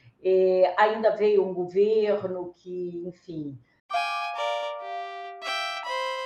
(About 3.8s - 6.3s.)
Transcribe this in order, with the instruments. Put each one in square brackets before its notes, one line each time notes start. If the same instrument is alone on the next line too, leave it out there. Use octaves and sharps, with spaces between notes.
[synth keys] F5 D6 [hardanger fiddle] G5 G#5
[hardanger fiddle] A#4 D5
G4
E5 G5
C5 B5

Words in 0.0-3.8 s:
É, ainda veio um governo que, enfim,